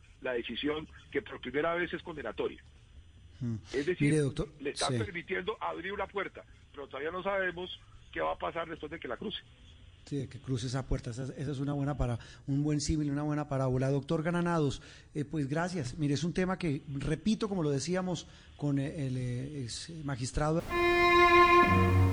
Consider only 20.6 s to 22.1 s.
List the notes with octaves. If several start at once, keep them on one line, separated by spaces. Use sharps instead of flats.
F4
F#2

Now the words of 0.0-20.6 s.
la decisión que por primera vez es condenatoria. Es decir, Mire, doctor, le están sí. permitiendo abrir una puerta, pero todavía no sabemos qué va a pasar después de que la cruce. Sí, que cruce esa puerta. Esa, esa es una buena para un buen símil, una buena parábola. Doctor Granados, eh, pues gracias. Mire, es un tema que, repito, como lo decíamos con eh, el, eh, ex magistrado